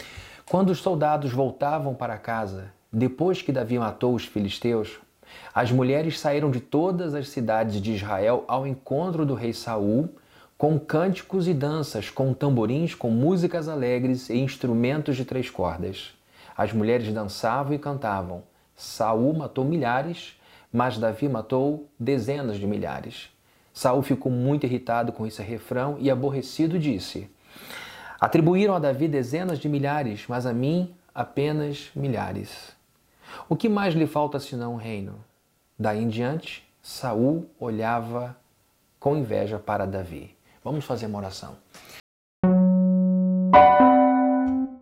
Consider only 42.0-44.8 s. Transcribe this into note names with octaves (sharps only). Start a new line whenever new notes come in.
F#3
D5 F#5 B5
C4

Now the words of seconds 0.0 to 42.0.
Quando os soldados voltavam para casa, depois que Davi matou os filisteus, as mulheres saíram de todas as cidades de Israel ao encontro do rei Saul com cânticos e danças, com tamborins, com músicas alegres e instrumentos de três cordas. As mulheres dançavam e cantavam. Saul matou milhares, mas Davi matou dezenas de milhares. Saul ficou muito irritado com esse refrão e aborrecido disse: Atribuíram a Davi dezenas de milhares, mas a mim apenas milhares. O que mais lhe falta senão o reino? Daí em diante, Saul olhava com inveja para Davi. Vamos fazer uma oração.